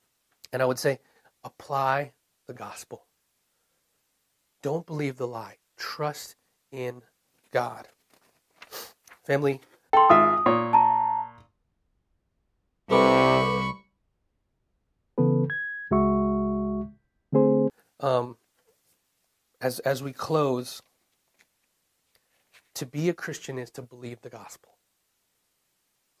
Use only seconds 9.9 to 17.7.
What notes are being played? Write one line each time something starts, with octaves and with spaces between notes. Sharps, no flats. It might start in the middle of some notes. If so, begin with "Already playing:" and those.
A4 G5 C6
G#1 F4 E5 D#6
A#2 C#5
A5 A#5
C2 C3 A4 B4 B5 C#6 D6
C#3 E3 B3 A4 B4
G#6
C#2 G#3 F#4 E5 C#6
D3 A3 C4 G#4 C5